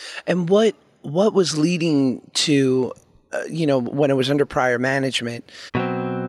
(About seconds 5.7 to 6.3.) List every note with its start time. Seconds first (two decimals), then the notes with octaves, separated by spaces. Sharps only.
5.75 B2 F#3 C4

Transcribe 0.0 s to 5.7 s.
And what what was leading to, uh, you know, when it was under prior management,